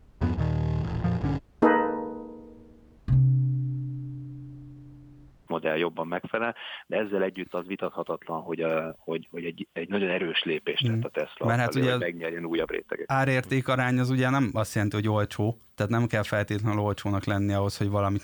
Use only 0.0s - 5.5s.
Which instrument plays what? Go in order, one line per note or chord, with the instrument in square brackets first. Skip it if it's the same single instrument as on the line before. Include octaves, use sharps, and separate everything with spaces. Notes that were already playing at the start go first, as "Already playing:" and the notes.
[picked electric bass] E2 G2 F3 B3
D#2 A#2 D#3
D#1 A1
F2 A#2 F3
A#1 G2 D3 C#4
[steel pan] A#3 D#4 G#4 A4 B4
[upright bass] C3 D4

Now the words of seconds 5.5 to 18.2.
modell jobban megfelel, de ezzel együtt az vitathatatlan, hogy, a, hogy, hogy egy, egy nagyon erős lépést tett a Tesla, Mert hát ugye hogy megnyerjen újabb rétegeket. Árérték arány az ugye nem azt jelenti, hogy olcsó, tehát nem kell feltétlenül olcsónak lenni ahhoz, hogy valamit